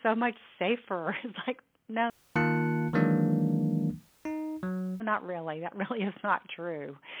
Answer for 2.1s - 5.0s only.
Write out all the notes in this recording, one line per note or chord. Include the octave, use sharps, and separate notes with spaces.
D#3 A#3 F4 A5 F#6 C#7
D#3 E3 F#3 G#3 A#3 D4
D#4
F#3